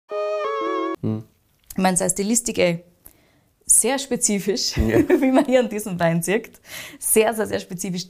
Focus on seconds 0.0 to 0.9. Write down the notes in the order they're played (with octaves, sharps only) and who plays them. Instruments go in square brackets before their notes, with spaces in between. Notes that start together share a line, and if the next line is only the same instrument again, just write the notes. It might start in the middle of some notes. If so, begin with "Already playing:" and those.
[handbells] G#4 [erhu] D#5
[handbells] A4 [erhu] C#5
[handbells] E4
F#4
E4